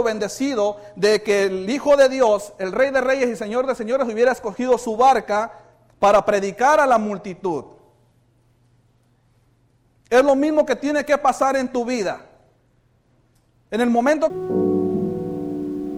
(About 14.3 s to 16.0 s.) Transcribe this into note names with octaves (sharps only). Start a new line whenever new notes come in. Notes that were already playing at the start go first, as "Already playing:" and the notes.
Already playing: A1 F#4
G2 F#3 A3
A1